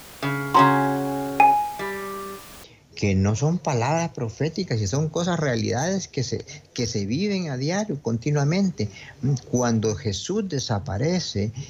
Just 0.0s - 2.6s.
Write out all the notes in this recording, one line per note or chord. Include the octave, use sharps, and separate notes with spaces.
C#3
C#3 C#4 F#4 A#5 C6
G#5
G3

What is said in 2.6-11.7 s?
que no son palabras proféticas y son cosas, realidades que se, que se viven a diario, continuamente. Cuando Jesús desaparece